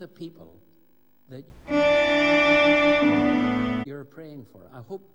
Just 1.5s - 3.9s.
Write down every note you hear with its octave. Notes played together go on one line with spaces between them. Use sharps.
E3 D4
A2 B3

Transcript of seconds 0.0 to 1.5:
the people that